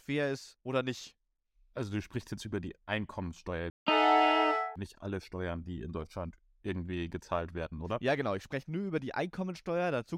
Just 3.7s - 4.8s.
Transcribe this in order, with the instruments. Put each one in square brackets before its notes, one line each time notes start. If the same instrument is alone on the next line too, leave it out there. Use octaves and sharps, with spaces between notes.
[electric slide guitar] D#4 [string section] A4 F#5 G#5 [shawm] E5